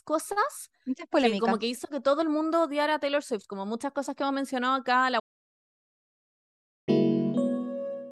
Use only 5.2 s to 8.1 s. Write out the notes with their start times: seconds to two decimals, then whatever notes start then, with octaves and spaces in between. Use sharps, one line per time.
6.88 D3 G3 G#3 A#3 E4 F#4
7.34 B3 C#5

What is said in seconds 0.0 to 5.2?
cosas Muchas que como que hizo que todo el mundo odiara a Taylor Swift, como muchas cosas que hemos mencionado acá, la